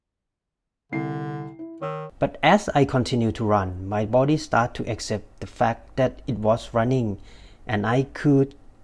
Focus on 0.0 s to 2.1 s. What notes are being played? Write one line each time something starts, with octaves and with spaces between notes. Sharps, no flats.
C2 D3 C7
E4
D#3 C#5 E6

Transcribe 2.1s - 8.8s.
But as I continued to run, my body started to accept the fact that it was running and I could